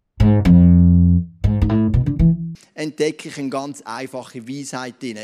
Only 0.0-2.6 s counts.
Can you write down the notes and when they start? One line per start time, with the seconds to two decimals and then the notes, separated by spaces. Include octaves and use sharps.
0.20 G#2
0.45 F2
1.44 G#2
1.62 G#2
1.69 A2
1.94 B2
2.06 D3
2.19 E3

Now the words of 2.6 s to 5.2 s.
entdecke ich eine ganz einfache Weisheit drin.